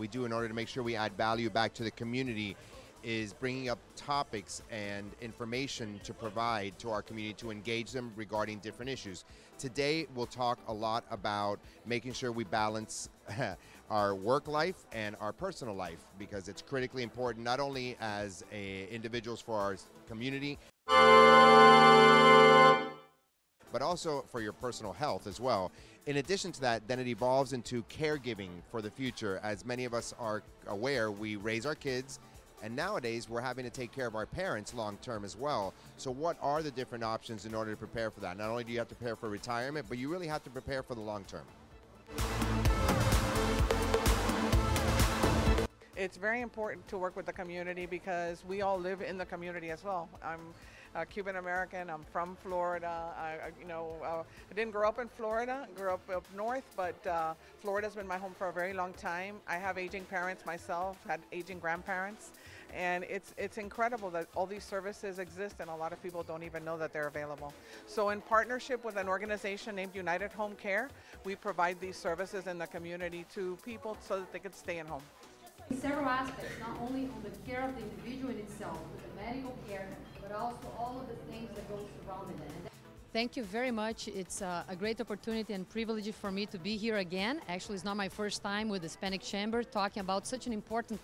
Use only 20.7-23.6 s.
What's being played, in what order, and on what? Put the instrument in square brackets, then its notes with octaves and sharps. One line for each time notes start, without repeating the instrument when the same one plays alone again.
[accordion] D#2 C4 A4 C6 D6 F#6